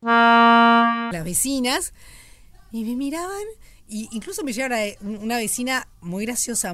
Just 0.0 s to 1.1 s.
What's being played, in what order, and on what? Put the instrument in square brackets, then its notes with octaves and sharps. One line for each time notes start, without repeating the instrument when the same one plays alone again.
[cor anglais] A#3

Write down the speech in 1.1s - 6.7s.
las vecinas, y me miraban, y incluso me llevaron a una vecina muy graciosa,